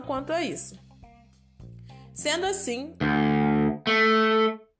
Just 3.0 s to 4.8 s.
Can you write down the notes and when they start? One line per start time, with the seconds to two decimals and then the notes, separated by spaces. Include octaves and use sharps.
3.01 D2
3.87 A3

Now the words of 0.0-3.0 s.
quanto a isso. Sendo assim,